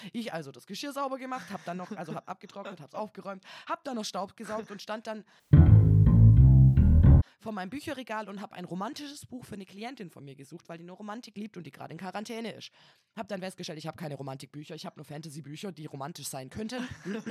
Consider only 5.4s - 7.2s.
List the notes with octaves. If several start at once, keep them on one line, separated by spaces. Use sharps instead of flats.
E2 D3
G#1
A1
C2
D#1
E1 C#2